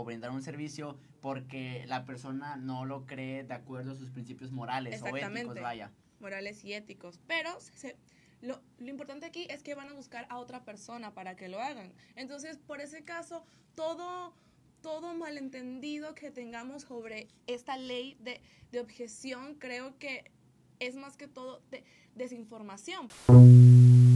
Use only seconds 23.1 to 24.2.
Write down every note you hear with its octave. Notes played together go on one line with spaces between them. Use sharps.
B2